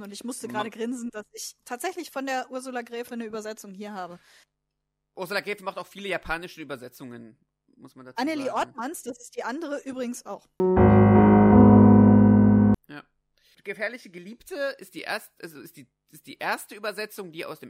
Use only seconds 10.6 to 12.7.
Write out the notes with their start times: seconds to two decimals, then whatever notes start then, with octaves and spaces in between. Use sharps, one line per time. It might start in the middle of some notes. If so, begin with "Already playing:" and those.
Already playing: F#3
10.76 G#1
11.15 G#2
11.52 G#1 B3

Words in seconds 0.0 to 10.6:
Und ich musste gerade grinsen, dass ich tatsächlich von der Ursula Gräfe eine Übersetzung hier habe. Ursula Gräfe macht auch viele japanische Übersetzungen, muss man dazu Annelie sagen. Ortmanns, das ist die andere übrigens auch.